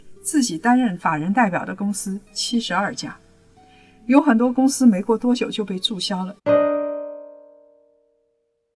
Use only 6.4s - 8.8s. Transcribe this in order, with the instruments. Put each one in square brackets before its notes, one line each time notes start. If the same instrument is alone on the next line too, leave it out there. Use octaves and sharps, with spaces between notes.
[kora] D4 A#4 C5 D#5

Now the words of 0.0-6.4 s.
自己担任法人代表的公司七十二家，有很多公司没过多久就被注销了。